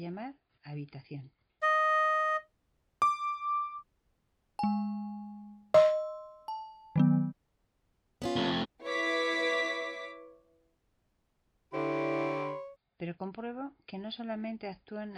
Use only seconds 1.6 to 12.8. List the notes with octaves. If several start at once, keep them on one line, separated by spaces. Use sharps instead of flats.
D#5
D6
G#3 G#5
D#5 C6 E6
A5
D#3 F#3 B3
B3 C#4 F4
F2 A3
E4 B4 C#5 D6 B6
D3 E4 G4 C#5 B5 C6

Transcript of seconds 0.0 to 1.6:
llamar habitación.